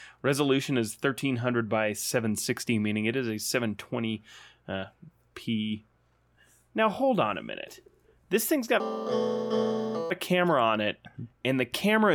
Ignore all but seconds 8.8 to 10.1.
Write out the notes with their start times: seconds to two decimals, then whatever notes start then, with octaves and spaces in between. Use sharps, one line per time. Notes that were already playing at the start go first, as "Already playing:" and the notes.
Already playing: A2 G3 C4
9.07 E2 B2 A3
9.51 E2 B2 A3
9.95 E3